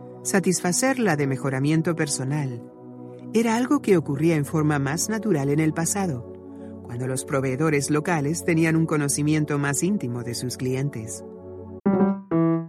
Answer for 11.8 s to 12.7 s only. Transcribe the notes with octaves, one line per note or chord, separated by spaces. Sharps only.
G3
F#3
G3
E3